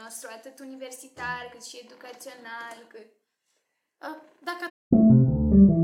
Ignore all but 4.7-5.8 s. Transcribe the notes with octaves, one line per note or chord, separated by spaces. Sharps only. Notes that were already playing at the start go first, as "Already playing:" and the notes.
A3
C3
D2
G3
E3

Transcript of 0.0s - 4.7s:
nostru, atât universitar, cât și educațional, cât... Dacă